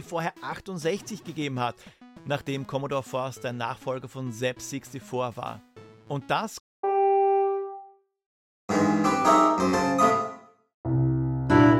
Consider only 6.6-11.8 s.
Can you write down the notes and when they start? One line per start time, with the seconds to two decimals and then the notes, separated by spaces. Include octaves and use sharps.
6.83 G4
8.69 G2 D#3 E3 G#3
9.04 C4 G4 B4
9.25 D#4 G4 G#4 A#4 C#5 E5
9.58 F#2 C5
9.73 C#3 C5 A5
9.99 C3 A3 F4 B5 D#6
10.85 C2 C3
11.50 A#2 D4 E4 F#4 A#4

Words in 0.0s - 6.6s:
vorher 68 gegeben hat, nachdem Commodore Force der Nachfolger von Zap 64 war. Und das